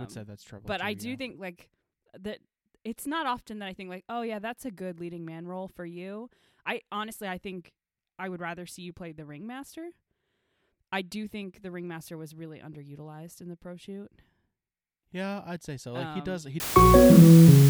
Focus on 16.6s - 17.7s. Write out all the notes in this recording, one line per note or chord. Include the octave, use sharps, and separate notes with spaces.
A#1 F#4 C#6
B3 C#5
E3 F3 G#3
E3
C#3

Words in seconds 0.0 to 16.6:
would say that's trouble. But too, I do yeah. think, like, that it's not often that I think, like, oh, yeah, that's a good leading man role for you. I honestly, I think I would rather see you play the ringmaster. I do think the ringmaster was really underutilized in the pro shoot. Yeah, I'd say so. Like he Um, does, he